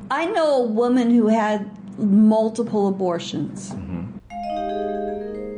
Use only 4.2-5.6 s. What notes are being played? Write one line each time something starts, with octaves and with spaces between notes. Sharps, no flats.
G#3 F5
D#5
D#4
G4
D#4 G#4
G#4
G#3
G#4
A#3 G#4
A#4
D#4
C5